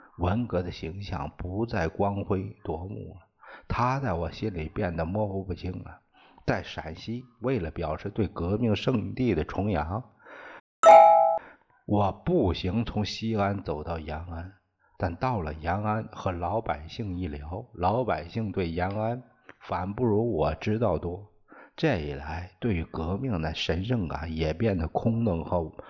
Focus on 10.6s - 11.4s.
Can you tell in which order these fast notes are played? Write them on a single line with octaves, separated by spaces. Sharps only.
E6 E5 G#5 G5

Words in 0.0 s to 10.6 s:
文革的形象不再光辉夺目了，他在我心里变得模糊不清了。在陕西，为了表示对革命圣地的崇仰，